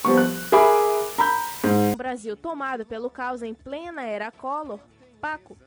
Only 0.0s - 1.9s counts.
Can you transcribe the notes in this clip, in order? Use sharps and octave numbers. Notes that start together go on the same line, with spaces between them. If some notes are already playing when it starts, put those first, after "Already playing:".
F3 G3 B3 C#6
F#6
G#4 A#4 E5 G#5 B5 D6
A#5 B5 G6
G#2